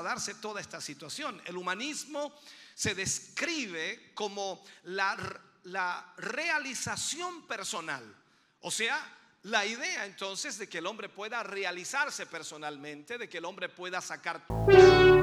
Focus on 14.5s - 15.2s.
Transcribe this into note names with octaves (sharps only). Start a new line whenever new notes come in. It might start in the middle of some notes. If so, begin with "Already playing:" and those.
Already playing: A1
G4
D3 F#4